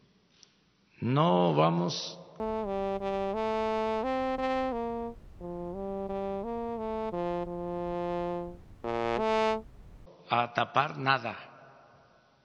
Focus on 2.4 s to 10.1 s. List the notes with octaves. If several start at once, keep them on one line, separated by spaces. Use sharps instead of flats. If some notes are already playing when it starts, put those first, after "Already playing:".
Already playing: A3
G3
G3
A3
C4
C4
A#3
F3
G3
G3
A#3
A3
F3
F3
A#2
A3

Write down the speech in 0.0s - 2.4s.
No vamos